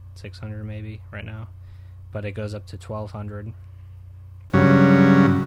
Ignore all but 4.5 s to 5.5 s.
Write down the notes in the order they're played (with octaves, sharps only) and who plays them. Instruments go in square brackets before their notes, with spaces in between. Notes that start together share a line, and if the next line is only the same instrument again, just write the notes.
[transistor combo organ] G2 C#3 F#3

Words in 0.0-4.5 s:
600 maybe right now, but it goes up to 1200.